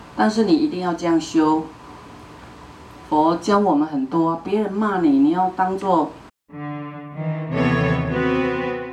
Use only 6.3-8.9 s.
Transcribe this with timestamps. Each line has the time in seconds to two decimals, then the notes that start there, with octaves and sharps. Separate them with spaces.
6.52 D3
7.11 D#3 E3
7.52 D#2 C3 E3 B3 A4 C#5
8.09 B3 C4 F#4 B4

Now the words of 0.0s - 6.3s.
但是你一定要这样修。佛教我们很多，别人骂你，你要当做